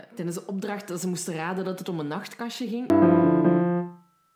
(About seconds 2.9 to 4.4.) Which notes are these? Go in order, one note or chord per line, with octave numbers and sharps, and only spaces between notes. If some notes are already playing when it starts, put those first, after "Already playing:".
Already playing: G2 E4
F3
D3
F3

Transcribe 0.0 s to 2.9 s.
tijdens de opdracht dat ze moesten raden dat het om een nachtkastje ging.